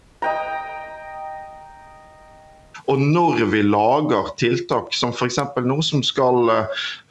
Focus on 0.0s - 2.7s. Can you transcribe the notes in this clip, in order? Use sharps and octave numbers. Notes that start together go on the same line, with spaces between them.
D#5 G5 A#5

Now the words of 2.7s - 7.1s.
Og når vi lager tiltak som f.eks. noe som skal eh,